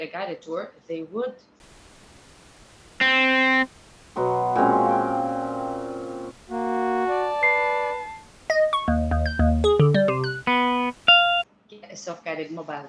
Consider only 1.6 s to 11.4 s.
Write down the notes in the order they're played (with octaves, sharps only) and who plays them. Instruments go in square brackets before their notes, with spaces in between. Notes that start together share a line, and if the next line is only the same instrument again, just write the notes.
[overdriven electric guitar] C4
[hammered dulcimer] B2 F#3 B3 C6
A#2 G#3 C4 C#4
F5 G5
[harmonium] A#3 [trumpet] F#4
[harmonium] D5 [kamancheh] A5
[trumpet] B4 [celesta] C7
[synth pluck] D#5
C#6
D#2
D#2
G6
D#2
G#4
D3
G3
C3
F#6
[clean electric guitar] B3
F5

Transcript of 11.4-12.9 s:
get a self-guided mobile